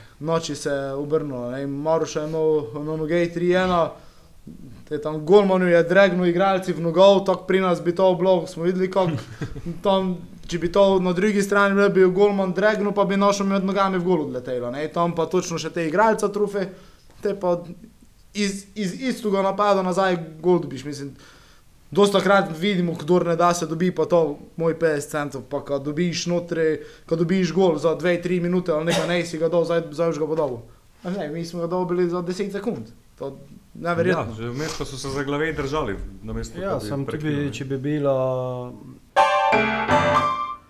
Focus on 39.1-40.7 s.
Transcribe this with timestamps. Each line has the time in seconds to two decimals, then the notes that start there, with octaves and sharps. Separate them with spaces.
39.16 C#5 D5 G5 A5 C6
39.52 C2 A3 G#4 D7
39.88 G1 F2 D5 A5
40.15 C6 D6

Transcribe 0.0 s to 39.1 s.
noči se obrnilo, ne, Maruš je imel na noge 3-1, te tam golmanu je dregnil igralci v nogov, tako pri nas bi to bilo, smo videli kako tam, če bi to na drugi strani bil, bi golman dregnil, pa bi našel med nogami v gol odletelo, ne, tam pa točno še te igralca trufe, te pa iz, iz istega napada nazaj gol dobiš, mislim. Dosta krat vidimo, kdo ne da se dobi, pa to moj 50 centov, pa ko dobiš notri, ko dobiš gol za 2-3 minute ali nekaj, ne si ga dol, zdaj, zdaj už ga bo dobil. Ne, mi smo ga dobili za 10 sekund. To neverjetno. Ja, že vmes pa so se za glave držali. namesto, Ja, sem tudi, če bi bila